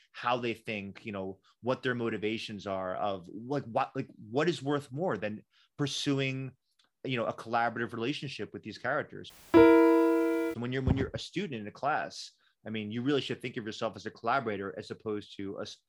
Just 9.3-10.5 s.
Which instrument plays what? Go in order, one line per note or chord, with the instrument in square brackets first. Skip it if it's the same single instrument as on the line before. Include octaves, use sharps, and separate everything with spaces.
[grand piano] E4 A#4